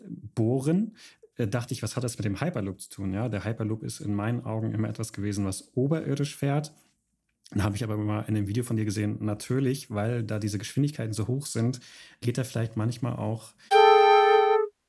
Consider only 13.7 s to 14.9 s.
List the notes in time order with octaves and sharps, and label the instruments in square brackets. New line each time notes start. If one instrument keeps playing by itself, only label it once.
[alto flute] G#4 [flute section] A4 [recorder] G5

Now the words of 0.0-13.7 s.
Bohren, äh, dachte ich, was hat das mit dem Hyperloop zu tun? Ja, der Hyperloop ist in meinen Augen immer etwas gewesen, was oberirdisch fährt. Dann habe ich aber mal in einem Video von dir gesehen, natürlich, weil da diese Geschwindigkeiten so hoch sind, geht er vielleicht manchmal auch